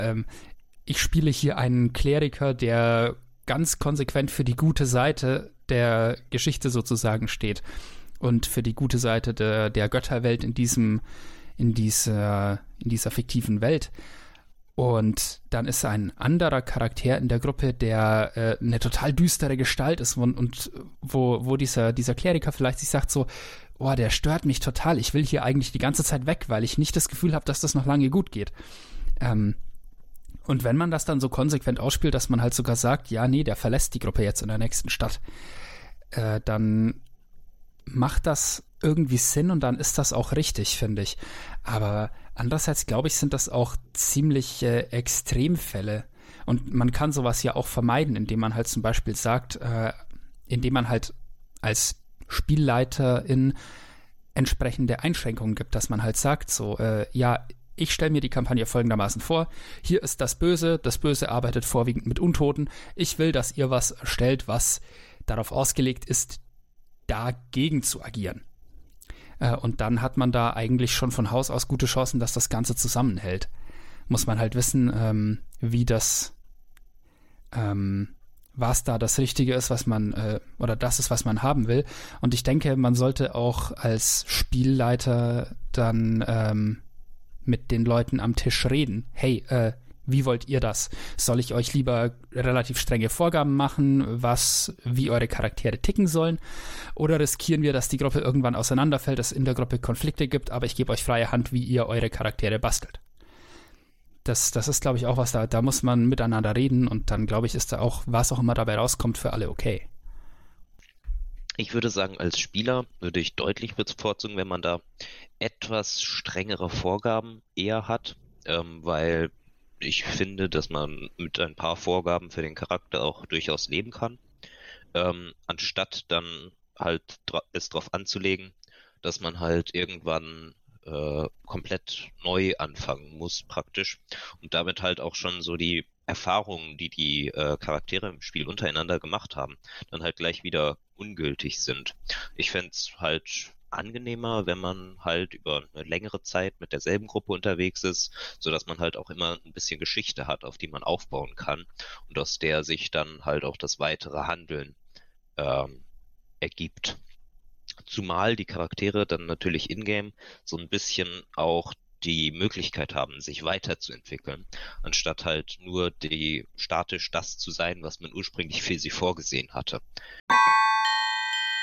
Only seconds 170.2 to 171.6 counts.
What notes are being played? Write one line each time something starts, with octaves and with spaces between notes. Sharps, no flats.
A5 B5 C#6 G6 B6 D#7
C#7
A#6 G7
G7